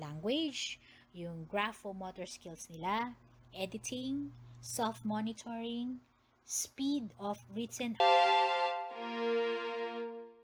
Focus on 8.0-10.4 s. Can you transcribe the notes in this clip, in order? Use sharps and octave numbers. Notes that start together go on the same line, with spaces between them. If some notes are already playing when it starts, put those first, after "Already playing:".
Already playing: G4 C5 F5 A5
A#3 F4 A#4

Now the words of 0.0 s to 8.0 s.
language, yung graphomotor skills nila, editing, self-monitoring, speed of written